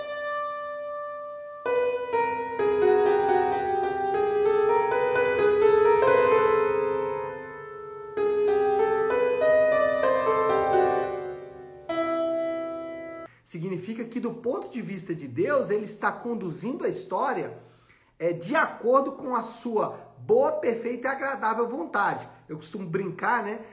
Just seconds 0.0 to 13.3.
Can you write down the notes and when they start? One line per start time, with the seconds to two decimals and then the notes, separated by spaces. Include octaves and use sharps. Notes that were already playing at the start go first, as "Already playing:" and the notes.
Already playing: D5
1.66 B4
2.13 A#4
2.59 G#4
2.82 F#4
3.06 G4
3.29 F#4
3.52 G4
3.83 G4
4.14 G#4
4.45 A4
4.69 A#4
4.91 B4
5.15 B4
5.38 G#4
5.62 A4
5.85 A#4
6.02 C5
6.07 B4
6.31 A4
8.17 G#4
8.48 G4
8.79 A4
9.10 B4
9.41 D#5
9.72 D5
10.03 C5
10.26 A4
10.49 G4
10.73 F#4
11.89 E4